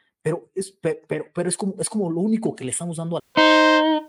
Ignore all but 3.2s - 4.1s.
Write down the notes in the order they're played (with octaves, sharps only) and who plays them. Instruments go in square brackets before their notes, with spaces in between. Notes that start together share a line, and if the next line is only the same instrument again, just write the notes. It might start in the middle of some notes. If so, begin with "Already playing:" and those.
[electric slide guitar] D#4 [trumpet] C5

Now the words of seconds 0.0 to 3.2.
Pero es, pero, pero es, como, es como lo único que le estamos dando a